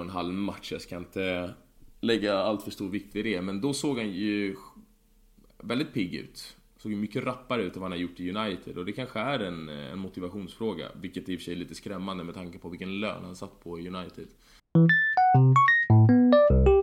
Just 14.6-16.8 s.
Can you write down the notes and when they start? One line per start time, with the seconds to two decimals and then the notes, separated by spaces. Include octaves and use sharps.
14.75 E3
14.89 A6
15.17 F#5
15.35 C3
15.56 C#6
15.68 A#6
15.90 A2
16.09 B3
16.33 D5
16.50 C2
16.66 G4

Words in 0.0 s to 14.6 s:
en halv match. Jag ska inte lägga allt för stor vikt vid det. Men då såg han ju väldigt pigg ut. Såg ju mycket rappare ut än vad han har gjort i United. Och det kanske är en, en motivationsfråga. Vilket i och för sig är lite skrämmande med tanke på vilken lön han satt på i United.